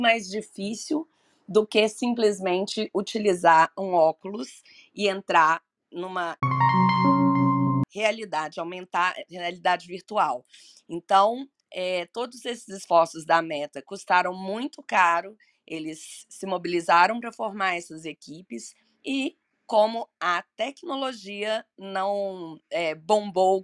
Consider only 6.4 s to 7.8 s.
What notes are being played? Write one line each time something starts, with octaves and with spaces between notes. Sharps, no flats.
C3 C#6
C6
A#5
F#3 C6
C6
C#4
C3 C6
C3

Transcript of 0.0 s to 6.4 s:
mais difícil do que simplesmente utilizar um óculos e entrar numa